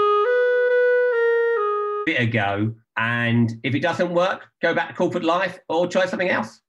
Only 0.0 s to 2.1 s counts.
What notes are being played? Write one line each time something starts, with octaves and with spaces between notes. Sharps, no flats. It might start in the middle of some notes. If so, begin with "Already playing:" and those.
Already playing: G#4
B4
B4
A#4
G#4